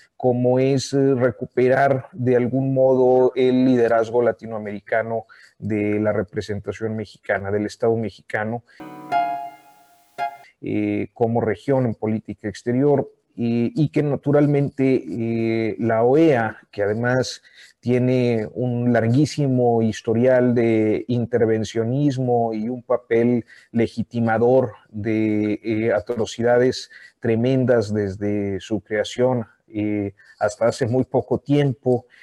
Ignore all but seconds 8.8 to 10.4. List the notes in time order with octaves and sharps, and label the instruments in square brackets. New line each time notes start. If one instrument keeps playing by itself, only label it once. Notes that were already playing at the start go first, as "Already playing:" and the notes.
Already playing: [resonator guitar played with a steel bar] D3 F#3 B3 D#4
F5 G#5
F5 G#5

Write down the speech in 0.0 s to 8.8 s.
como es eh, recuperar de algún modo el liderazgo latinoamericano de la representación mexicana, del Estado mexicano